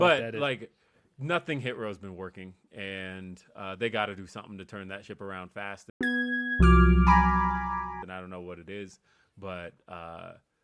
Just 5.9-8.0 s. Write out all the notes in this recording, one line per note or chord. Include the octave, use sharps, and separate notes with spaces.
B3 G#6
C2 F3 F#3 D6 F6
G#5 A#5 B5 D6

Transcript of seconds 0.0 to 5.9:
But that is, like, nothing hit row's been working, and uh, they got to do something to turn that ship around fast.